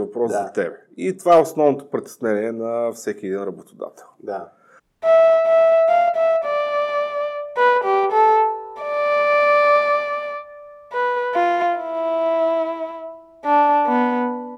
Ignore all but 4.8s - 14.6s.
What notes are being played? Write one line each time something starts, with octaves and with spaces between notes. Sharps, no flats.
E5
E5
F5
E5
D5
B4
G4
A4
D5
B4
F4
E4
D4
B3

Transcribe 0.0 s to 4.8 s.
въпрос да. за тебе. И това е основното притеснение на всеки един работодател. Да.